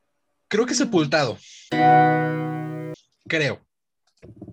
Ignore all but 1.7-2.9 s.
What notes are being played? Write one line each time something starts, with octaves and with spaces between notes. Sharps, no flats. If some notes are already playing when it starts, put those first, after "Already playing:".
B2 D#3 F#5 B5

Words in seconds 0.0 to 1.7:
Creo que sepultado,